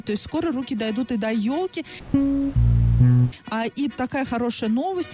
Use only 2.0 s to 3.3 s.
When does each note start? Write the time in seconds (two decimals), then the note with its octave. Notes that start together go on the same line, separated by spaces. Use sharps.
2.14 C#4
2.56 A#1
3.00 B2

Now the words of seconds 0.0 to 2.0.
То есть скоро руки дойдут и до елки.